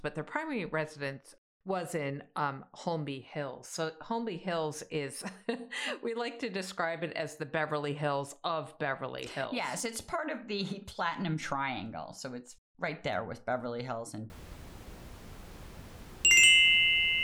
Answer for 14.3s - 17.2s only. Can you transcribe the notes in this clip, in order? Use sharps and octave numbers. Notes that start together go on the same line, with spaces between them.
F7
C7
E7
F#7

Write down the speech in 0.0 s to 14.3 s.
but their primary residence was in um, Holmby Hills. So Holmby Hills is, we like to describe it as the Beverly Hills of Beverly Hills. Yes, it's part of the Platinum Triangle, so it's right there with Beverly Hills and